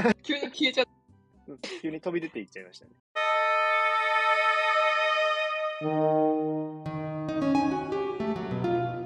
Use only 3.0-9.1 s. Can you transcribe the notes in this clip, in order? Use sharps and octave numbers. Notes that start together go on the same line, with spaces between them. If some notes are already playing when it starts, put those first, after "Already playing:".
A4 D#5
D#3
D#3
D#4
C#4
G#5
F#4
G4
A3
F#3
B2
F4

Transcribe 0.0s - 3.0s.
急に消えちゃった。急に飛び出ていっちゃいましたね。